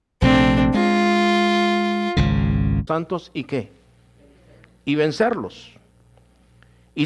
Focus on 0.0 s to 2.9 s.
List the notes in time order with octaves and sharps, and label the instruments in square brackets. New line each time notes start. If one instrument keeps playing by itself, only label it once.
[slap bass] A#1 C3 A3 [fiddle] C4 D4
[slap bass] G#3 [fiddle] F4
[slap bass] G#1 C#2 C#3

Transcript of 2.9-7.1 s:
santos y qué? Y vencerlos. Y